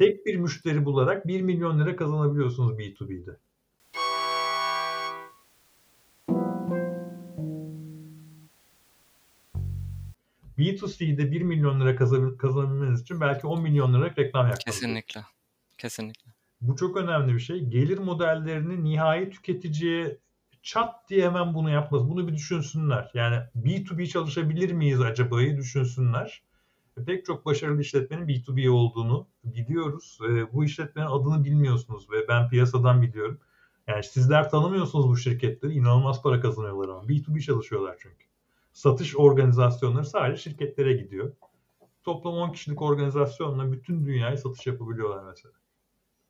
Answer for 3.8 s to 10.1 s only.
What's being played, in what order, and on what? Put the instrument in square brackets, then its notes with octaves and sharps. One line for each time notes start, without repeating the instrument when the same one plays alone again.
[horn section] E3 G4 [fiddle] C#6
[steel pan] F3 G3 A#3 B3 E4
F3 C5
D#3
[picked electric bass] F#1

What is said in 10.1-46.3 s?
B2C'de 1 milyon lira kazanabilmeniz için belki 10 milyon lira reklam yapmanız Kesinlikle. Kesinlikle. Bu çok önemli bir şey. Gelir modellerini nihai tüketiciye çat diye hemen bunu yapmaz. Bunu bir düşünsünler. Yani B2B çalışabilir miyiz acaba'yı düşünsünler. E, pek çok başarılı işletmenin B2B olduğunu biliyoruz. E, bu işletmenin adını bilmiyorsunuz ve ben piyasadan biliyorum. Yani sizler tanımıyorsunuz bu şirketleri. İnanılmaz para kazanıyorlar ama. B2B çalışıyorlar çünkü. Satış organizasyonları sadece şirketlere gidiyor. Toplam 10 kişilik organizasyonla bütün dünyaya satış yapabiliyorlar mesela